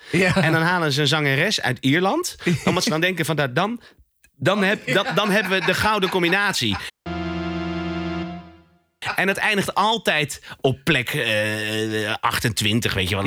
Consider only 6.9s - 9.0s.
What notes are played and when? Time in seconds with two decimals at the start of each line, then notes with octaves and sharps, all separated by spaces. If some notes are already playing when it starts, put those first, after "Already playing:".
7.06 E2 F3